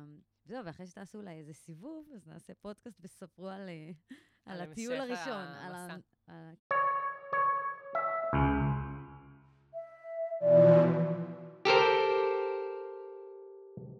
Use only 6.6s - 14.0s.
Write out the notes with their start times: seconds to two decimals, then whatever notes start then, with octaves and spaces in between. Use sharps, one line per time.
6.71 C#5
7.33 C#5
7.95 E5
8.33 C#2
9.73 E5
10.40 B2 E3 F3 D5
11.65 G4 A4 A#4 C5